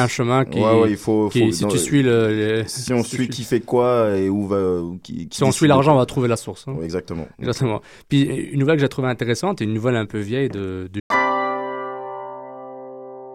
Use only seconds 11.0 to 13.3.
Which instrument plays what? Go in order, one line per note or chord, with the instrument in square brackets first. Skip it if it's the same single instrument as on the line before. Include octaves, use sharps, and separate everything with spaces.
[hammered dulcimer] C3 D5 B5 D6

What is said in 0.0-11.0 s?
un chemin qui. ouais, ouais, il faut. qui- faut- si non, tu suis le. les- si on suit qui fait quoi et où va, où qui, qui Si on suit l'argent, on va trouver la source. hein. Ouais, exactement. Exactement. Puis une nouvelle que j'ai trouvée intéressante, et une nouvelle un peu vieille de, de